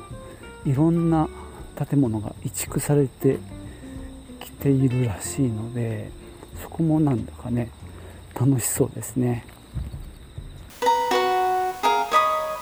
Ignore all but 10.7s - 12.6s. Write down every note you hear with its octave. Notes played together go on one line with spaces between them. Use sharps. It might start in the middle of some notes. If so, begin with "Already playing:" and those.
B4 A#5
F#4 B4 F#5
G#4 A#4 F5
C#5 D#5 B5 D#6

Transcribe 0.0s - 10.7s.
いろんな建物が移築されてきているらしいのでそこもなんだかね楽しそうですね。